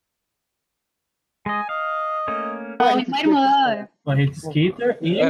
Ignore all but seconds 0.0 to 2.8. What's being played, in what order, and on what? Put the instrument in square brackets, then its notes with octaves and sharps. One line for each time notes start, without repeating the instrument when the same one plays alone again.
[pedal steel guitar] G#3 D#5 [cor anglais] G#5
[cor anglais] D#5 [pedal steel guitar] F5
[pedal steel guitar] A3 A#3 C#4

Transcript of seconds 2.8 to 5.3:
e uma irmã. a Rita Skeeter e É.